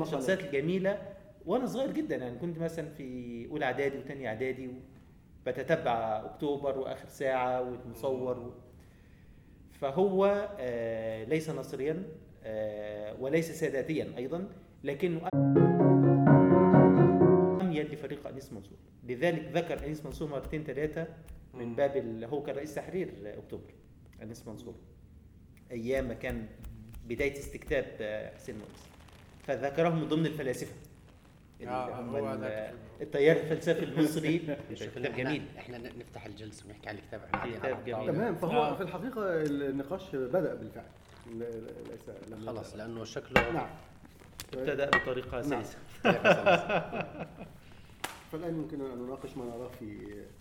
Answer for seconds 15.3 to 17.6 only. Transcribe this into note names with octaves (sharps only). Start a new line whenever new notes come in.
C#3
F3 F4 G#4
C#3 D#4 F#4
C#3 F4
F#2 D#4
F#3 F4
F#2 D#4 F#4
F#2 F4
F3 D#4 F#4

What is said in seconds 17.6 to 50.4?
أميل لفريق أنيس منصور. لذلك ذكر أنيس منصور مرتين ثلاثة من باب ال... هو كان رئيس تحرير أكتوبر أنيس منصور. أيام ما كان بداية استكتاب آه، حسين مؤنس فذكره من ضمن الفلاسفة. التيار الفلسفي المصري كتاب جميل إحنا نفتح الجلسة ونحكي على الكتاب كتاب جميل. تمام فهو آه. في الحقيقة النقاش بدأ بالفعل ليس خلاص. لأنه شكله نعم ابتدأ بطريقة نعم. سلسة فالآن يمكن أن نناقش ما نراه في